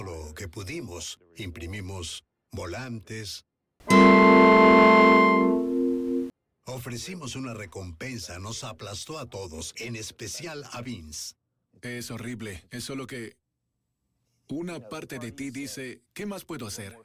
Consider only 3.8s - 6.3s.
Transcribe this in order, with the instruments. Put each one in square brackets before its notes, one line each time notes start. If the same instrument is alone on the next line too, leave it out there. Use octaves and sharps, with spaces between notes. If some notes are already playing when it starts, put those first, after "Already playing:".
[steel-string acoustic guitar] G3 A4 E5 [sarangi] A3 [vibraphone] C4 F4 A#4 [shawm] C6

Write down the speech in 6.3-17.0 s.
ofrecimos una recompensa, nos aplastó a todos, en especial a Vince. Es horrible, es solo que... Una parte de ti dice, ¿qué más puedo hacer?